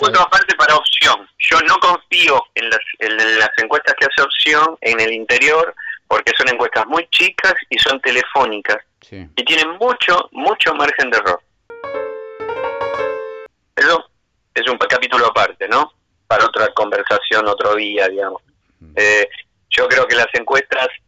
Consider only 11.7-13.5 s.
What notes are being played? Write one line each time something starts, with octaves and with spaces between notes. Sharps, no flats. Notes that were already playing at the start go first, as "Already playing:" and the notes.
Already playing: A#4
C#5
A4 C5
A4
A#4
C5
A#4 C#5
A#4 C#5
C#5
A4 C5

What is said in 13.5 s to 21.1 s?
Eso es un capítulo aparte, ¿no? Para otra conversación otro día, digamos. Eh, yo creo que las encuestas